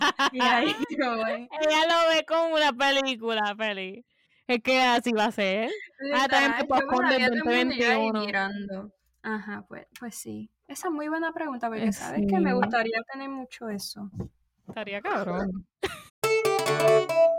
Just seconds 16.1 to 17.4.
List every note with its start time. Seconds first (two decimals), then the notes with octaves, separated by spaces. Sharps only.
16.24 A4
16.45 G4
16.59 E4
16.66 D3 A3 F#4
16.80 E4
16.88 F#4
17.09 E4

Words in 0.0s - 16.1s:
Y ahí yo voy. Ella lo ve como una película, Feli. Es que así va a ser. Ah, también te 2021. mirando. Ajá, pues, pues sí. Esa es muy buena pregunta porque Eh, sabes que me sí. gustaría tener mucho eso. Estaría cabrón.